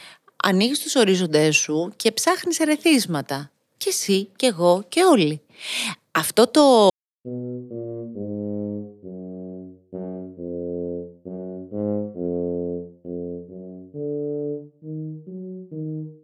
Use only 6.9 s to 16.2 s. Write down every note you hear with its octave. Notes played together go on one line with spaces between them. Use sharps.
B2
A#2
G#2
F#2
F#2
F2
F#2
G#2
F2
F2
F#2
D3
D#3
F#3
D#3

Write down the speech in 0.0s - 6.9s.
ανοίγεις τους ορίζοντές σου και ψάχνεις ερεθίσματα. Και εσύ, και εγώ, και όλοι. αυτό το